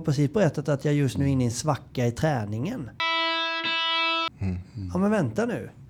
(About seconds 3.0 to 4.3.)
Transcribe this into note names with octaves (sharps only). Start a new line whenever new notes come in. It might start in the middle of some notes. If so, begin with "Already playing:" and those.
Already playing: E4
E4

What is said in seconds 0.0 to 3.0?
precis berättat att jag just nu är inne i en svacka i träningen.